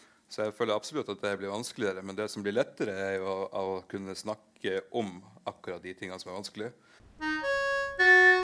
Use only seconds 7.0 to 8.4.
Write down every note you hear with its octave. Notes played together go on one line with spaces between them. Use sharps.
D#4
C#5
F#4 A6